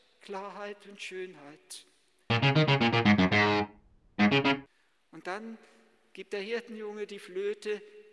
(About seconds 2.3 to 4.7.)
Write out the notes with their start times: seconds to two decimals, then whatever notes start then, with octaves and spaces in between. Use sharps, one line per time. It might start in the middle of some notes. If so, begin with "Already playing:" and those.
2.31 A#2
2.43 C#3
2.56 D#3
2.68 C#3
2.81 A#2
2.93 A#2
3.05 G#2
3.18 F#2
3.32 G#2
4.20 G#2
4.32 C#3
4.45 C#3